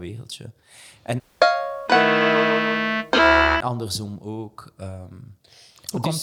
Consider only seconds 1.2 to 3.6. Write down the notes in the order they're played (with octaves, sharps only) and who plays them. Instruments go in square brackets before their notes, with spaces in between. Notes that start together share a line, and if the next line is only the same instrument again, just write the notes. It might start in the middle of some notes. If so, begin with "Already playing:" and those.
[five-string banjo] C#5 D#5 F5
[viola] D#3 E4 [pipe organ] A3 [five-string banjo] B4 F#5
[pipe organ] D2 F6 [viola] E4 [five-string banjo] C5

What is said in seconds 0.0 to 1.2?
wereldje. En